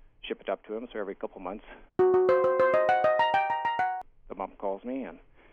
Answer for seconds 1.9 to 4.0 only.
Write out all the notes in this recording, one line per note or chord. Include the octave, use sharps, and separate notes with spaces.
F#4
F#4
C5
C5
C5
D#5
F#5
D#5
A#5
G5
A#5
A#5
F#5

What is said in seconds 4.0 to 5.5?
the mom calls me, and